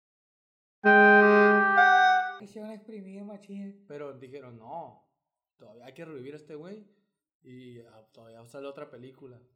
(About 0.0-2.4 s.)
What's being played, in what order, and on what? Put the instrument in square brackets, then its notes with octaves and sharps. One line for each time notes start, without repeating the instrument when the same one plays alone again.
[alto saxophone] G#3 [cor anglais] G5
[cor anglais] G4
[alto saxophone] F#5